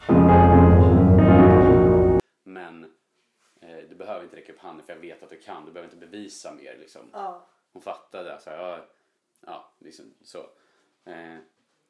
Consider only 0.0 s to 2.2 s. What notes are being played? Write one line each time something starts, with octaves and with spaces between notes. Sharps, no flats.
F2 C#3 F3 G#3
F1 G#4 C5
F2 C#3 F3 G#3
G#1
F#2 F3 C4
G#1
D#4
F#2 F3 C4 C#4 F4
D#4 F#4
A#1
A#2 F3
A#1